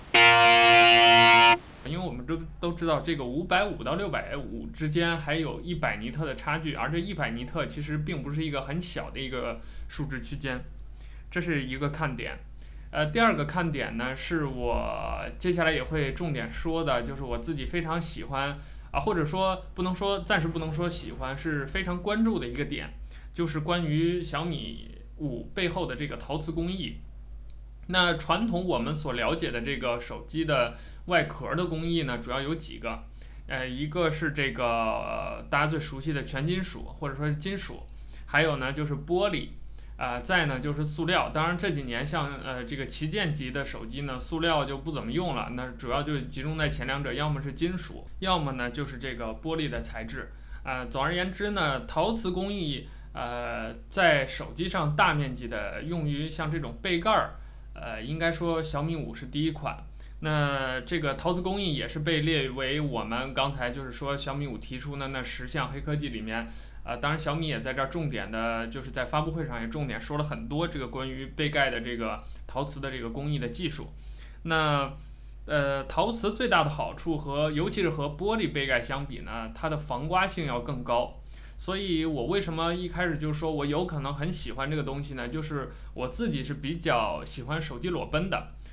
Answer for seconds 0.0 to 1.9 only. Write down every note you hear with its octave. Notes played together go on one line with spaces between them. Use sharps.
F4 A#4